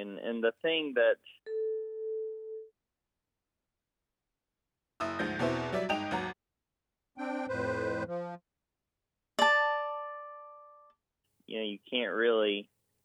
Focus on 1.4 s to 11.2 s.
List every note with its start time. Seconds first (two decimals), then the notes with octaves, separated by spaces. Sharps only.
1.46 A4
5.00 F#1 E4 D#6 E6
5.19 D2 G#2 F3 G6 A#6
5.39 E2 B2 C4 E4 C5
5.73 F#3 G3 D5 E5
5.89 G1 G#2 D#4 D#5 G5 F7
6.11 G#1 D#2 F#3 F#5 A#5
7.18 C4 D4 G5
7.49 F2 A2 B4 C5
8.07 F3
9.39 D5 A5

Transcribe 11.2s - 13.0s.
you know, you can't really